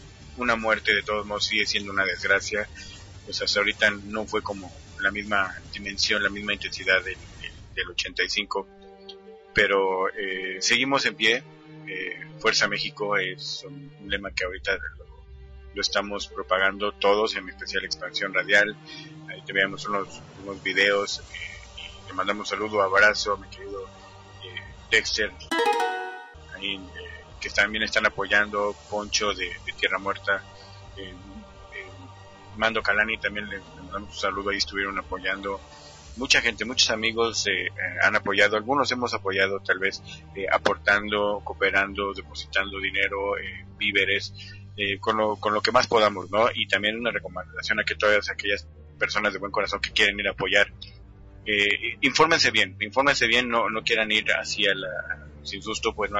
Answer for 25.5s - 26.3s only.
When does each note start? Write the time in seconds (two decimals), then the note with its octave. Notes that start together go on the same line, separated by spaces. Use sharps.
25.51 E4
25.58 A#4
25.66 G#4
25.73 A#4
25.80 F#4